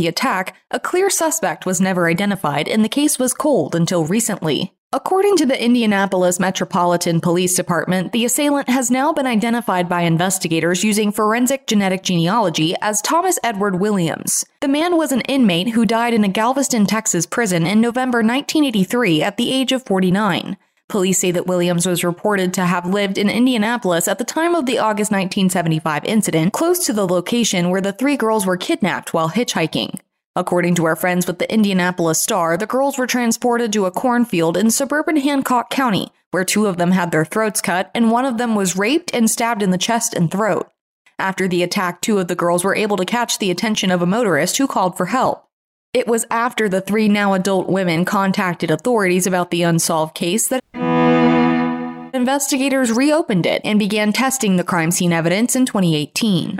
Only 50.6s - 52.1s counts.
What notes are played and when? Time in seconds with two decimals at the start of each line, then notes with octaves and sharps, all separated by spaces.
50.78 E3 B3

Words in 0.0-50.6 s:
the attack, a clear suspect was never identified and the case was cold until recently. According to the Indianapolis Metropolitan Police Department, the assailant has now been identified by investigators using forensic genetic genealogy as Thomas Edward Williams. The man was an inmate who died in a Galveston, Texas prison in November 1983 at the age of 49. Police say that Williams was reported to have lived in Indianapolis at the time of the August 1975 incident, close to the location where the three girls were kidnapped while hitchhiking. According to our friends with the Indianapolis Star, the girls were transported to a cornfield in suburban Hancock County, where two of them had their throats cut and one of them was raped and stabbed in the chest and throat. After the attack, two of the girls were able to catch the attention of a motorist who called for help. It was after the three now adult women contacted authorities about the unsolved case that